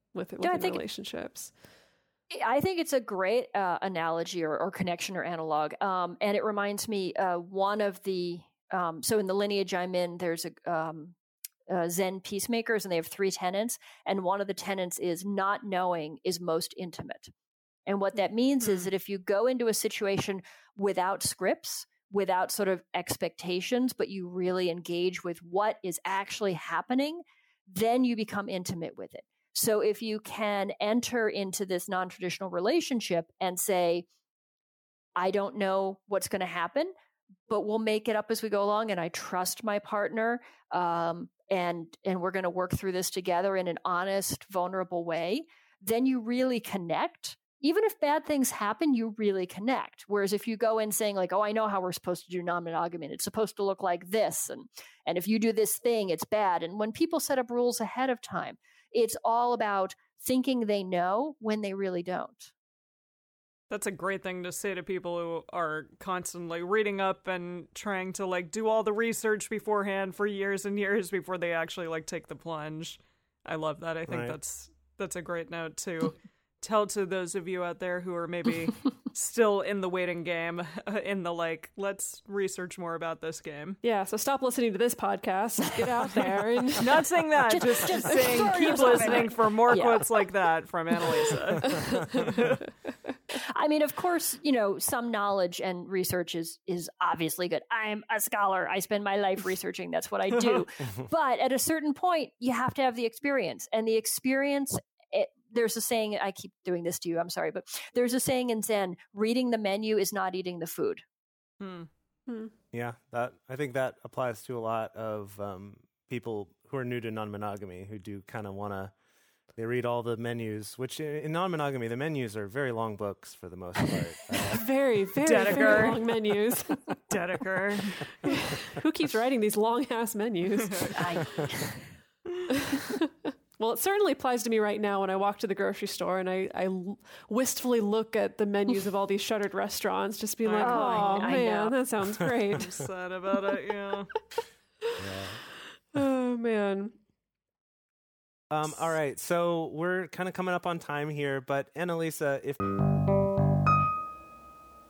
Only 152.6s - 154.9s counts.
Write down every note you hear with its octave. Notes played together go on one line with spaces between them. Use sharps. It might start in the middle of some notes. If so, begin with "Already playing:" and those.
Already playing: G2 D#6
G1
G3
G1
D#6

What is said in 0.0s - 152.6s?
with with yeah, relationships. I think it's a great uh, analogy or, or, connection or analog, um, and it reminds me uh, one of the um, so in the lineage I'm in, there's a, um, uh, Zen peacemakers, and they have three tenets. And one of the tenets is not knowing is most intimate. And what that means mm-hmm. is hmm. that if you go into a situation without scripts, without sort of expectations, but you really engage with what is actually happening, then you become intimate with it. So if you can enter into this non traditional relationship and say, I don't know what's going to happen, but we'll make it up as we go along. And I trust my partner. Um, and, and we're going to work through this together in an honest, vulnerable way. Then you really connect. Even if bad things happen, you really connect. Whereas if you go in saying like, "Oh, I know how we're supposed to do non-monogamy, it's supposed to look like this," and and if you do this thing, it's bad. And when people set up rules ahead of time, it's all about thinking they know when they really don't. That's a great thing to say to people who are constantly reading up and trying to like do all the research beforehand for years and years before they actually like take the plunge. I love that. I think right. that's that's a great note to tell to those of you out there who are maybe still in the waiting game, in the like, let's research more about this game. Yeah, so stop listening to this podcast. Get out there. And Not saying that, just, just saying keep listening for more yeah. quotes like that from Annalisa. I mean, of course, you know, some knowledge and research is is obviously good. I'm a scholar. I spend my life researching. That's what I do. but at a certain point, you have to have the experience, and the experience it, there's a saying, I keep doing this to you, I'm sorry, but there's a saying in Zen, reading the menu is not eating the food. Hmm. Hmm. Yeah, that I think that applies to a lot of um, people who are new to non-monogamy who do kind of want to they read all the menus, which in non-monogamy the menus are very long books for the most part. Uh, very, very, Dedeker. very long menus. Dedeker. Who keeps writing these long ass menus? I... Well, it certainly applies to me right now when I walk to the grocery store and I, I wistfully look at the menus of all these shuttered restaurants, just being like, oh, man, that sounds great. I'm sad about it, yeah. yeah. Oh, man. Um, all right, so we're kind of coming up on time here, but Annalisa, if